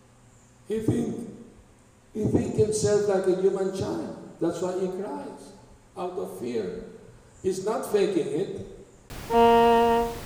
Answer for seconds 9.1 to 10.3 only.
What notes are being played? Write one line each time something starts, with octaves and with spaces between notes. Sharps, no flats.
A#3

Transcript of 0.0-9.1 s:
He think he think himself like a human child. That's why he cries out of fear. He's not faking it.